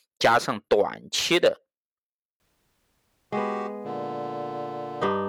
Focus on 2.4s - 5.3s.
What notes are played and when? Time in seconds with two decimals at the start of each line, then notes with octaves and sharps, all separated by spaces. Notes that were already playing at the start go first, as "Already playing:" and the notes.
3.32 G#3 B3 F#4 G4
3.84 A#2 D3
5.01 G2 D4 D#4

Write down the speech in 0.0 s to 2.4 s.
加上短期的